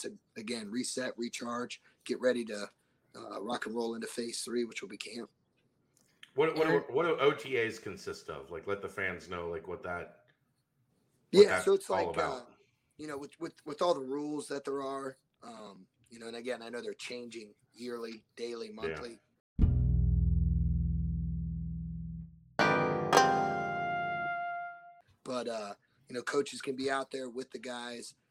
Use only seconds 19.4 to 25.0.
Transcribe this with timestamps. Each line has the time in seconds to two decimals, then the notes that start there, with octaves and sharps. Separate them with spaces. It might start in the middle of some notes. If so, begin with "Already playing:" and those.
19.59 B1 E2
22.59 G#1 F2 D3 G4 A#4 B4
23.13 G3 G#3 C4 F5